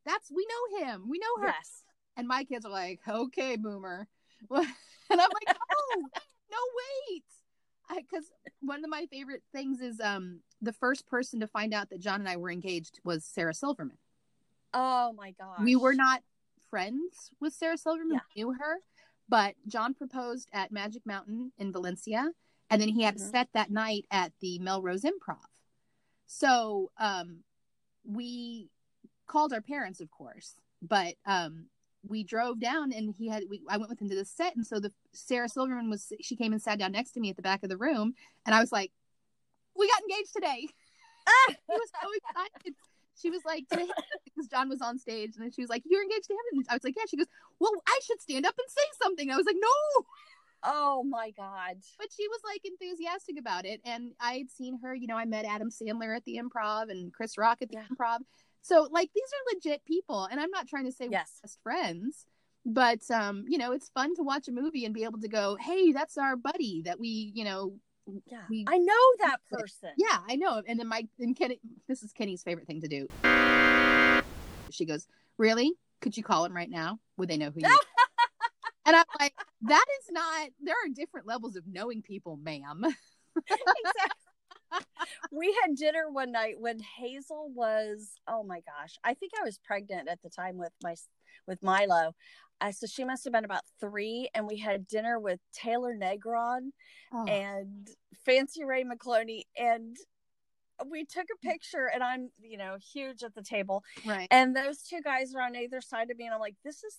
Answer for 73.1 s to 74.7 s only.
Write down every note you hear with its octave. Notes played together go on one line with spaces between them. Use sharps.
B3 D#4 G4 C5 C#5 F5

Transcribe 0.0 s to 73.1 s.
That's we know him. We know her. Yes. and my kids are like okay boomer. And i'm like oh no wait because one of my favorite things is um the first person to find out that john and i were engaged was sarah silverman Oh my gosh. we were not friends with sarah silverman Yeah. we knew her but john proposed at magic mountain in valencia and then he had Mhm. a set that night at the melrose improv so um we called our parents of course but um we drove down and he had we, i went with him to the set and so the sarah silverman was she came and sat down next to me at the back of the room and i was like we got engaged today Ah! he was so excited she was like because john was on stage and then she was like you're engaged to him and i was like yeah she goes well i should stand up and say something i was like no Oh my god. but she was like enthusiastic about it and i had seen her you know i met adam sandler at the improv and chris rock at the Yeah. improv so like these are legit people and i'm not trying to say we're Yes. best friends but um you know it's fun to watch a movie and be able to go hey that's our buddy that we you know Yeah. We- I know that person. yeah i know and then my and kenny this is kenny's favorite thing to do